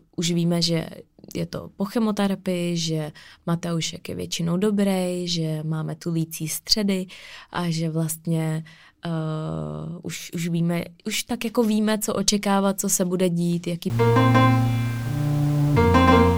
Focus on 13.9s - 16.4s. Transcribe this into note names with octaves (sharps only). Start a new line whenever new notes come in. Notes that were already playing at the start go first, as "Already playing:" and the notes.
Already playing: A#2
A#3
C4
C4
D3
F2 A#3
C4
C4
A#3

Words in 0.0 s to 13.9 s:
už víme, že je to po chemoterapii, že Mateušek je většinou dobrý, že máme tulící středy a že vlastně uh, už, už víme, už tak jako víme, co očekávat, co se bude dít, jaký